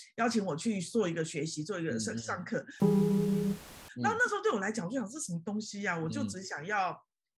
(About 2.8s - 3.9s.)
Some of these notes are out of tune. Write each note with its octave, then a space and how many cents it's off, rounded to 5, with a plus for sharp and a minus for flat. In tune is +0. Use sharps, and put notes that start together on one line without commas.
E3 +0 G3 +0 G#4 +0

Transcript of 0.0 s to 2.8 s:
邀请我去做一个学习，做一个上上课。